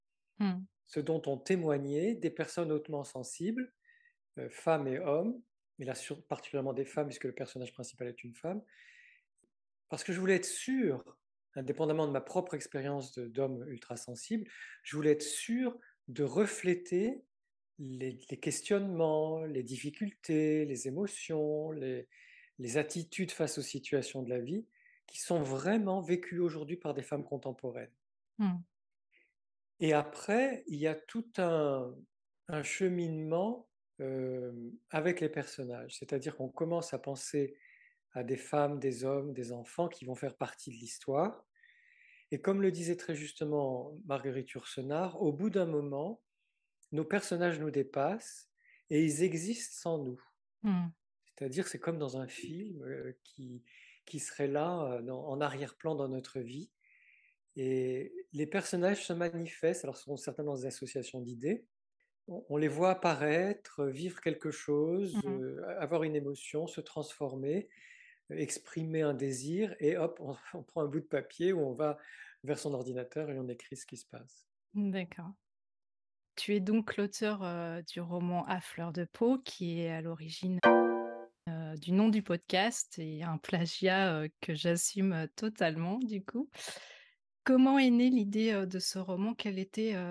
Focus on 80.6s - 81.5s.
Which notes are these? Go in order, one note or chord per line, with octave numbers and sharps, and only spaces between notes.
A#3 F4 B4 D5 G5